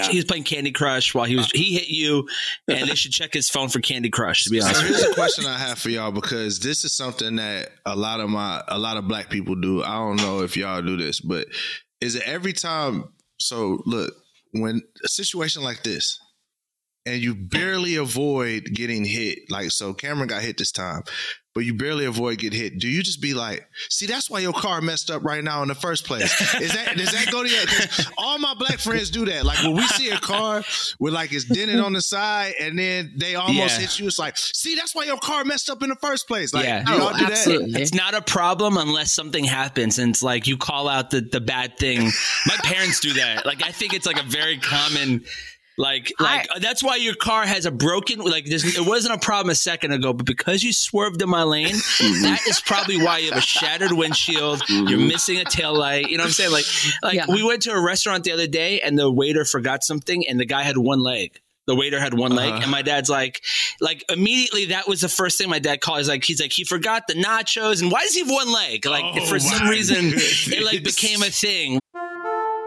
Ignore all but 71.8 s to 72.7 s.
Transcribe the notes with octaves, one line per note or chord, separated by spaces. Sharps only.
F4
A4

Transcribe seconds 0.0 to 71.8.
yeah. He was playing Candy Crush while he was. He hit you, and they should check his phone for Candy Crush. To be honest, with you. here's a question I have for y'all because this is something that a lot of my a lot of black people do. I don't know if y'all do this, but is it every time? So look, when a situation like this, and you barely avoid getting hit, like so, Cameron got hit this time, but you barely avoid getting hit. Do you just be like, see, that's why your car messed up right now in the first place? Is that does that go to you? 'Cause all my black friends do that. Like when we see a car with like it's dented on the side, and then they almost Yeah. hit you. It's like, see, that's why your car messed up in the first place. Like, Yeah. do y'all do absolutely. It's not a problem unless something happens and it's like you call out the, the bad thing. My parents do that. Like I think it's like a very common like like uh, that's why your car has a broken like this it wasn't a problem a second ago, but because you swerved in my lane, mm-hmm. that is probably why you have a shattered windshield, you're mm-hmm. missing a tail light. You know what I'm saying? Like like Yeah. we went to a restaurant the other day and the waiter forgot something and the guy had one leg. The waiter had one leg, Uh-huh. and my dad's like, like immediately that was the first thing my dad called. He's like, he's like, he forgot the nachos, and why does he have one leg? Like Oh, for some my reason, goodness. it like became a thing.